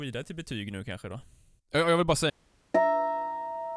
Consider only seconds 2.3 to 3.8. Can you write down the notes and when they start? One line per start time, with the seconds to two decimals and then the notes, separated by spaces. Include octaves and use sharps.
2.74 E5 A#5